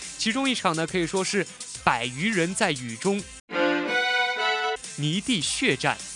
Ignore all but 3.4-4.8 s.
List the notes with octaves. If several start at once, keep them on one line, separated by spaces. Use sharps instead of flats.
F3 D4
B4 F#5
A4 E5 F#5 B5